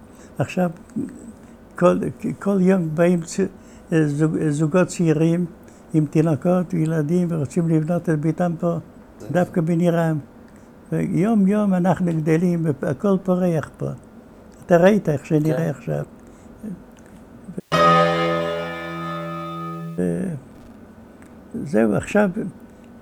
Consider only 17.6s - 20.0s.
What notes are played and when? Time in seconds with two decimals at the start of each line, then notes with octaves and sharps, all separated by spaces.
17.72 E2 D#5